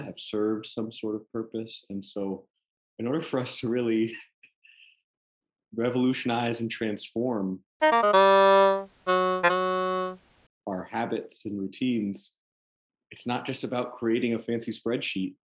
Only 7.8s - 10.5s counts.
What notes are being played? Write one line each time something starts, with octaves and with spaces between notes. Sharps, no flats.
D#4
A#3
G#3
G3
F#3
F3
F#3